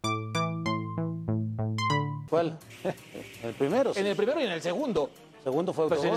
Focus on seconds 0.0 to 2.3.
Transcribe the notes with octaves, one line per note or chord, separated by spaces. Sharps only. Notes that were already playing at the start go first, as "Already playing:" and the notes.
A2 D6
E3 D6
A2 C6
E3
A2
A2
C6
D3 B5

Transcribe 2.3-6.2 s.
¿Cuál? El primero. sí. En el primero y en el segundo. segundo fue Pues en autogol.